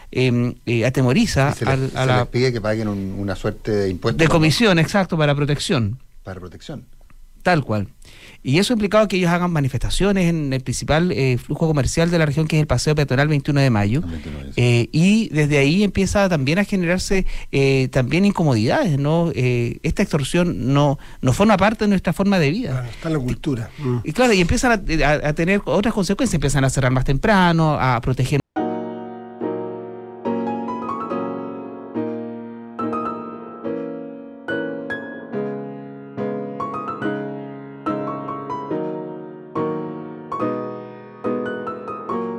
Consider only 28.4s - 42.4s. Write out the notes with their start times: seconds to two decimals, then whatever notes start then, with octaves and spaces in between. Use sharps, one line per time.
28.56 A#2 F#3 A#3 D#4 F#5
29.41 A#2 F#3 A#3 D#4
30.25 A#2 F#3 A#3 C#4 A#5
30.47 G#5
30.68 B5
30.82 D#6
30.89 C#6
31.00 E6
31.10 A#2 F#3 A#3 C#4 D#6
31.95 A#2 A#3 D#4
32.79 A#2 A#3 D#4 E6
32.93 D#6
33.05 E6
33.64 E3 A#3 C#4
34.48 E3 A#3 C#4 F#6
34.90 G#6
35.33 C#3 G#3 B3
36.17 C#3 G#3 B3
36.60 C#6
36.74 D#6
36.88 E6
37.01 C#3 G#3 D#4 F#6
37.86 C#3 G#3 D#4 E6
38.07 C#6
38.28 C#6
38.50 B5
38.71 D#3 F#3 A#3 D#4
39.55 D#3 F#3 A#3 D#4 C#6
40.32 C#6
40.40 B2 G#3 B3 D#4 D#6
41.24 B2 G#3 B3 D#4 D#6
41.46 F#6
41.67 E6
41.88 D#6
42.09 A#2 F#3 A#3 C#6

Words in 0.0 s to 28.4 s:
em, atemoriza a, la... les pide que paguen una suerte de impuestos. De comisión, exacto, para protección. Para protección. Tal cual. Y eso ha implicado que ellos hagan manifestaciones en el principal eh, flujo comercial de la región, que es el Paseo Peatonal 21 de Mayo. Eh, y desde ahí empieza también a generarse eh, también incomodidades, ¿no? esta extorsión no, no forma parte de nuestra forma de vida. está en la cultura. Y claro, y empiezan a, tener otras consecuencias, empiezan a cerrar más temprano, a proteger